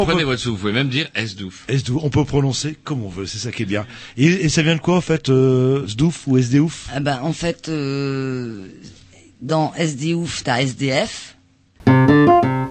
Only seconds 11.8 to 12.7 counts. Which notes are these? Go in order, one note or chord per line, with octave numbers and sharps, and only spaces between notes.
C3
D3
F4
C3